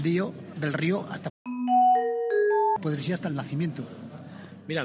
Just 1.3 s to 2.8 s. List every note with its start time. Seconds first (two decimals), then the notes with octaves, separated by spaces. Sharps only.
1.46 B3
1.68 F#5
1.95 A#4
2.30 G#4
2.50 A5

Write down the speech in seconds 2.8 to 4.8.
poder ir hasta el nacimiento. Mira,